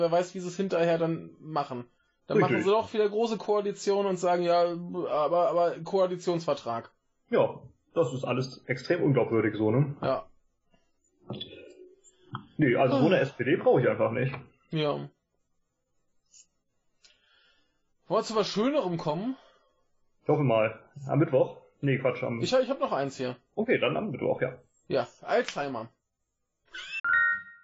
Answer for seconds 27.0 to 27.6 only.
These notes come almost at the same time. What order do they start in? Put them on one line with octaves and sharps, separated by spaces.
F6 F#6 A#6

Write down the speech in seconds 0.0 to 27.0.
wer weiß, wie sie es hinterher dann machen. Dann Richtig. machen sie doch wieder große Koalition und sagen, ja, aber, aber Koalitionsvertrag. Ja, das ist alles extrem unglaubwürdig so, ne? Ja. Nee, also so eine SPD brauche ich einfach nicht. Ja. Wollen wir zu was Schönerem kommen? Ich hoffe mal. Am Mittwoch? Nee, Quatsch, am... Ich, ich habe noch eins hier. Okay, dann am Mittwoch, ja. Ja, Alzheimer.